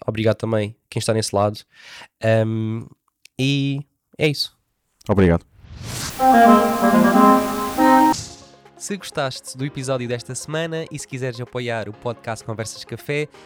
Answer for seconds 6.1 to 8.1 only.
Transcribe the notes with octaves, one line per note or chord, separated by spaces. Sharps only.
C4
A#3
G#3 C4
G3 A#3
F3 G#3
G3 A#3
G#3 C4
C4 D#4